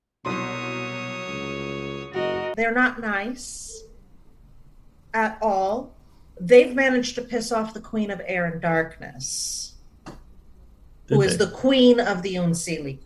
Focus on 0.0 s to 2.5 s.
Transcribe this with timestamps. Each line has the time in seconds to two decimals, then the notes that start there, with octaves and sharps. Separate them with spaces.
0.25 C2 B2 F#3 C#5 C6 D#6
1.28 C#2
2.13 F#1 F#4 A#4 D#5